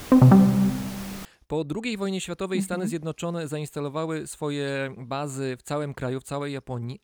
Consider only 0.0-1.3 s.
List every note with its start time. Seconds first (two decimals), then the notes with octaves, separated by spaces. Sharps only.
0.12 C4
0.22 C3
0.31 G3